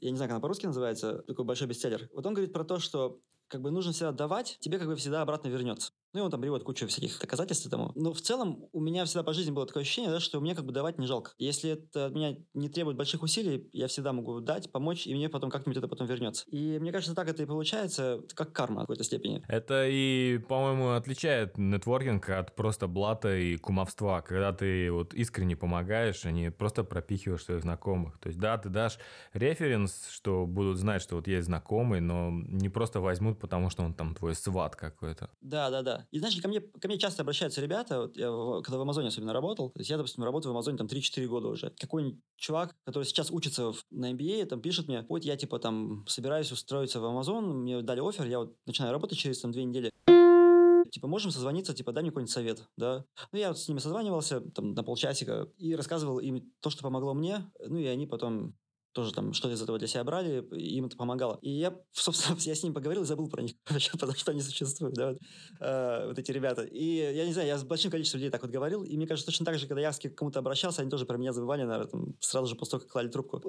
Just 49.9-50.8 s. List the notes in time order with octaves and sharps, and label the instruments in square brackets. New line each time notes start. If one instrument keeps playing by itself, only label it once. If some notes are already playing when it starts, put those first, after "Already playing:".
[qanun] F4